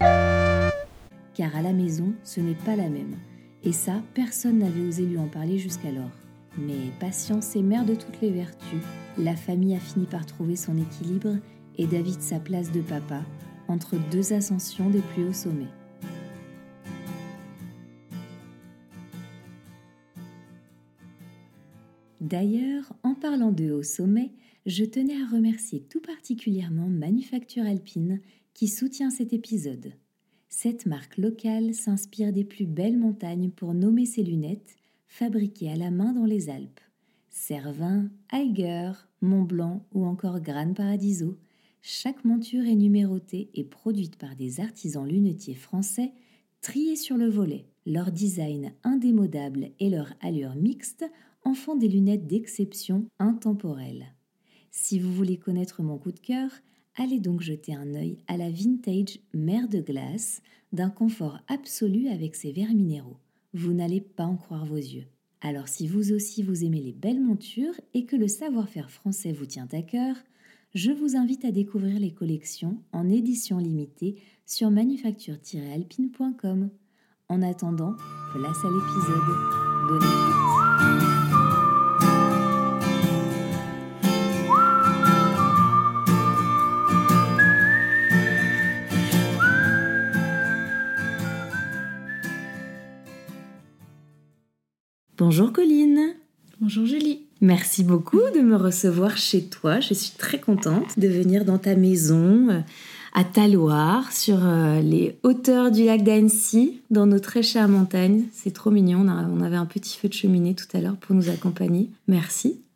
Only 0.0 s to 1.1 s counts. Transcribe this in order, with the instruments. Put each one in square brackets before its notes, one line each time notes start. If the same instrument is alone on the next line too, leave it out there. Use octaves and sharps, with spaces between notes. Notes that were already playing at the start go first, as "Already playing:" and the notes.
[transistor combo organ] F2 [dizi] D5 [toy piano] D#5 F5 G5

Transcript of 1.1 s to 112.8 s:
car à la maison, ce n'est pas la même. Et ça, personne n'avait osé lui en parler jusqu'alors. Mais patience est mère de toutes les vertus. La famille a fini par trouver son équilibre et David sa place de papa entre deux ascensions des plus hauts sommets. D'ailleurs, en parlant de hauts sommets, je tenais à remercier tout particulièrement Manufacture Alpine qui soutient cet épisode. Cette marque locale s'inspire des plus belles montagnes pour nommer ses lunettes, fabriquées à la main dans les Alpes. Cervin, Eiger, Mont Blanc ou encore Gran Paradiso, chaque monture est numérotée et produite par des artisans lunetiers français triés sur le volet. Leur design indémodable et leur allure mixte en font des lunettes d'exception intemporelles. Si vous voulez connaître mon coup de cœur, allez donc jeter un œil à la vintage mer de glace d'un confort absolu avec ses verres minéraux. Vous n'allez pas en croire vos yeux. Alors si vous aussi vous aimez les belles montures et que le savoir-faire français vous tient à cœur, je vous invite à découvrir les collections en édition limitée sur manufacture-alpine.com. En attendant, place à l'épisode. Bonne Bonjour Colline. Bonjour Julie. Merci beaucoup de me recevoir chez toi. Je suis très contente de venir dans ta maison euh, à Taloir, sur euh, les hauteurs du lac d'Annecy, dans nos très chères montagnes. C'est trop mignon. On avait un petit feu de cheminée tout à l'heure pour nous accompagner. Merci.